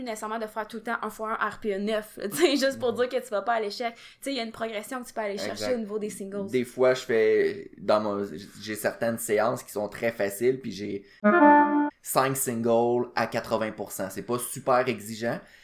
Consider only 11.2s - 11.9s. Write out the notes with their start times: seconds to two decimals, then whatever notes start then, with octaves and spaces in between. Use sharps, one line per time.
11.24 G#3
11.32 F4
11.40 D4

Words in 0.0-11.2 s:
nécessairement de faire tout le temps 1 x 1 RPE 9, tu sais, juste pour dire que tu vas pas à l'échec. Tu sais, il y a une progression que tu peux aller chercher Exact. au niveau des singles. Des fois, je fais dans mon j'ai certaines séances qui sont très faciles, puis j'ai